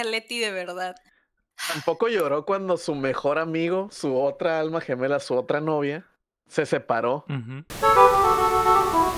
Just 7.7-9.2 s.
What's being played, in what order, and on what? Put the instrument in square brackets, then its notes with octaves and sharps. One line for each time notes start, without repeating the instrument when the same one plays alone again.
[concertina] A4 C#5
G4 B4
G4
F#4 A4
F#4 A4
F#4 A4
F#4 A4
G4
F#4
E4
F#4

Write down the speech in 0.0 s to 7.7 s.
a Leti de verdad. Tampoco lloró cuando su mejor amigo, su otra alma gemela, su otra novia, se separó.